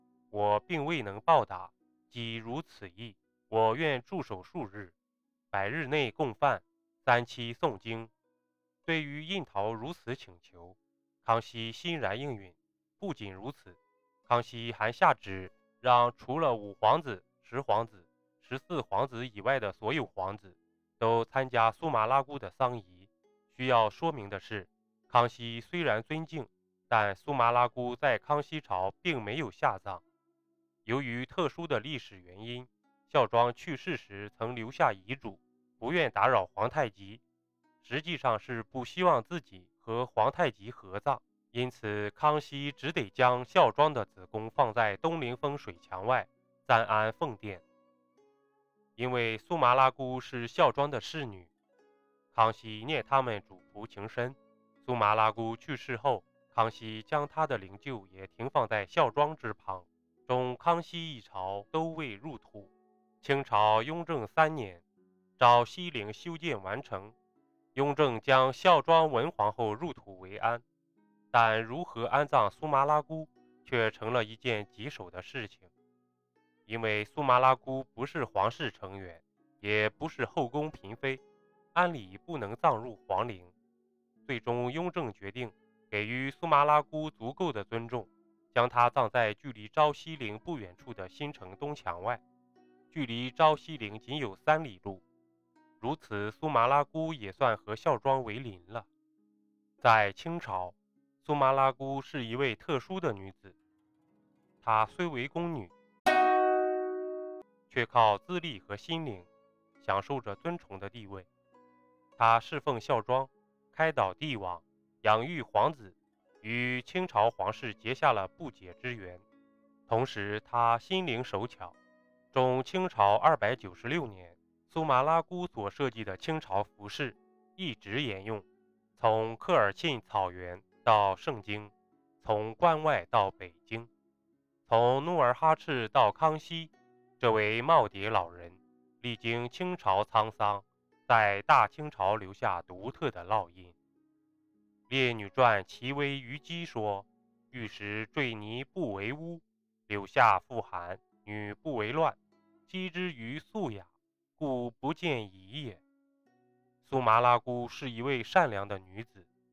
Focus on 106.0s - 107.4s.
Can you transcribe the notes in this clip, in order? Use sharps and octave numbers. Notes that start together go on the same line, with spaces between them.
D#4 F#4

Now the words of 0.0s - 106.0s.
我并未能报答，即如此意。我愿驻守数日，百日内供饭，三七诵经。”对于胤桃如此请求，康熙欣然应允。不仅如此，康熙还下旨让除了五皇子、十皇子。十四皇子以外的所有皇子都参加苏麻拉姑的丧仪。需要说明的是，康熙虽然尊敬，但苏麻拉姑在康熙朝并没有下葬。由于特殊的历史原因，孝庄去世时曾留下遗嘱，不愿打扰皇太极，实际上是不希望自己和皇太极合葬。因此，康熙只得将孝庄的子宫放在东陵峰水墙外，暂安奉殿。因为苏麻拉姑是孝庄的侍女，康熙念他们主仆情深。苏麻拉姑去世后，康熙将她的灵柩也停放在孝庄之旁。中康熙一朝都未入土。清朝雍正三年，昭西陵修建完成，雍正将孝庄文皇后入土为安。但如何安葬苏麻拉姑，却成了一件棘手的事情。因为苏麻拉姑不是皇室成员，也不是后宫嫔妃，按理不能葬入皇陵。最终，雍正决定给予苏麻拉姑足够的尊重，将她葬在距离昭西陵不远处的新城东墙外，距离昭西陵仅有三里路。如此，苏麻拉姑也算和孝庄为邻了。在清朝，苏麻拉姑是一位特殊的女子，她虽为宫女。